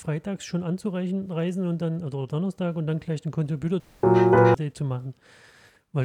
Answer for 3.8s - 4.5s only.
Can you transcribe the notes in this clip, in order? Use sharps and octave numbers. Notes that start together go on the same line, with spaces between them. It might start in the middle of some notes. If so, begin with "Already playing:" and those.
A#2 F#3
A#2 F#3 B4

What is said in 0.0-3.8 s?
freitags schon anzureisen reisen und dann, oder Donnerstag und dann gleich den Contributor